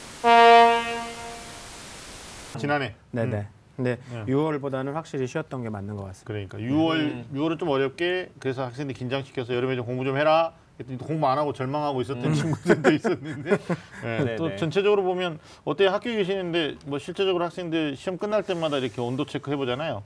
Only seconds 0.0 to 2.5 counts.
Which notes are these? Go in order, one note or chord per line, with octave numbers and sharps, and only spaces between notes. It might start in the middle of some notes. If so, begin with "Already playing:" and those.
A#3